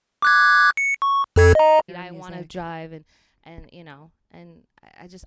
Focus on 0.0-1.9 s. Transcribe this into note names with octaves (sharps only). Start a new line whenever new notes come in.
D6 F#6 G#6
C#7
C#6
F2 A4 G#6
D#5 A#5